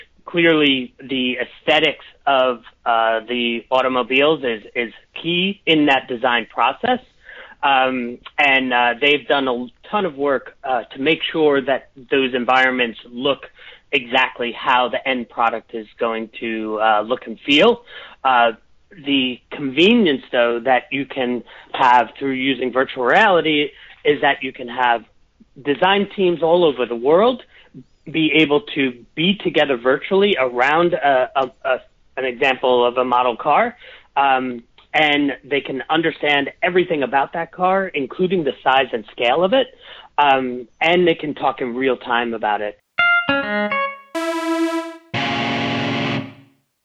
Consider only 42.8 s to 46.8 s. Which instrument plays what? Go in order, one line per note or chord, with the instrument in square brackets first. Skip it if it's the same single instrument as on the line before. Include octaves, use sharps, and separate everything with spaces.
[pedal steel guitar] F5
C#4
G#3
C#5
[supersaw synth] E4
[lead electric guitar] A#2 C#3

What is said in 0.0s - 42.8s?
clearly the aesthetics of uh, the automobiles is is key in that design process. Um, and uh, they've done a ton of work uh, to make sure that those environments look exactly how the end product is going to uh, look and feel. Uh, the convenience, though, that you can have through using virtual reality is that you can have design teams all over the world be able to be together virtually around a, a, a, an example of a model car. Um, and they can understand everything about that car, including the size and scale of it. Um, and they can talk in real time about it.